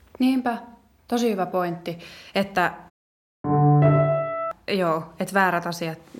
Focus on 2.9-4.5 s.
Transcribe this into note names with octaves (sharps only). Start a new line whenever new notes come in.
D3
E5